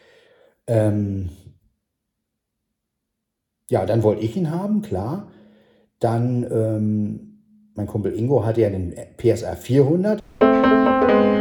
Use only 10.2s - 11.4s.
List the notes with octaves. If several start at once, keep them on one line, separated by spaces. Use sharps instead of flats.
A3 C4
C4
A3
C4
B3
G#3